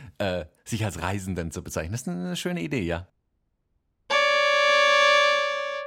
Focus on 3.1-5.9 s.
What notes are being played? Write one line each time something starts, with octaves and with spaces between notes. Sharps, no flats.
C#5 D5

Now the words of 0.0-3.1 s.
äh, sich als Reisenden zu bezeichnen. Das ist eine schöne Idee, ja.